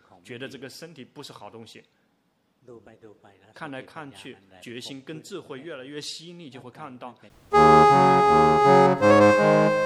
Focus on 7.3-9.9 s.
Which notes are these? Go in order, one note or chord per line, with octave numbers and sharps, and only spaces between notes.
D#2 G#4
C#3 F#3
D#2
C#3 F#3
G#2 C5
C#5
C5
D#3 G#3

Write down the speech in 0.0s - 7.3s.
觉得这个身体不是好东西。看来看去，决心跟智慧越来越犀利，就会看到